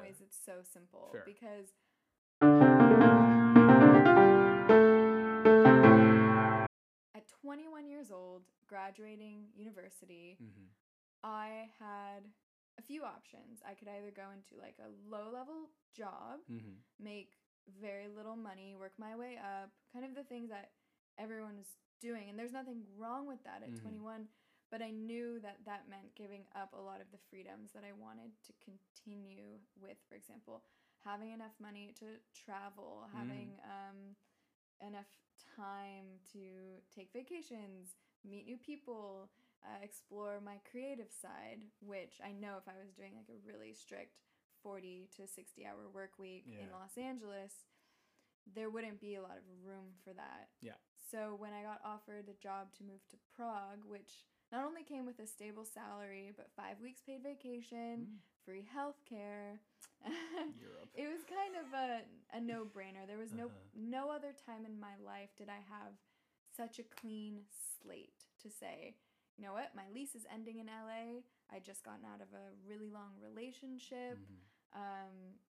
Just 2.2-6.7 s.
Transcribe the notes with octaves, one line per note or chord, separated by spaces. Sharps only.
D3 D4
C3 C4
A#3
A3
A#2 A#3
A#2 A#3
C3 C4
D3 D4
G4
F4
G3 G4
A3 A4
A3 A4
C3 C4
A2 A3